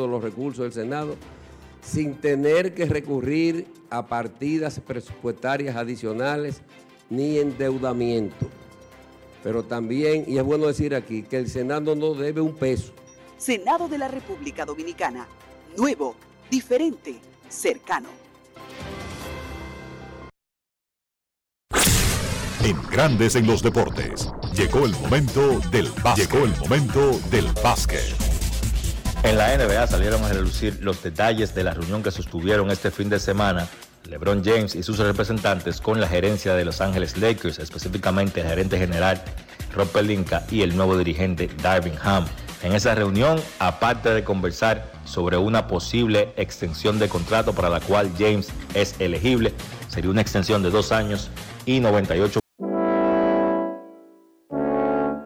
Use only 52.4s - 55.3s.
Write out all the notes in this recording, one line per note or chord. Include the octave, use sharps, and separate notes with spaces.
G3 A3 B3 C#4 E4
D2 D3 A3 C#4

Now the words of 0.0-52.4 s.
de los recursos del Senado sin tener que recurrir a partidas presupuestarias adicionales ni endeudamiento. Pero también, y es bueno decir aquí, que el Senado no debe un peso. Senado de la República Dominicana. Nuevo, diferente, cercano. En Grandes en los Deportes, llegó el momento del básquet. Llegó el momento del básquet. En la NBA salieron a relucir los detalles de la reunión que sostuvieron este fin de semana LeBron James y sus representantes con la gerencia de Los Ángeles Lakers, específicamente el gerente general Rob Pelinka y el nuevo dirigente Darvin Ham. En esa reunión, aparte de conversar sobre una posible extensión de contrato para la cual James es elegible, sería una extensión de dos años y 98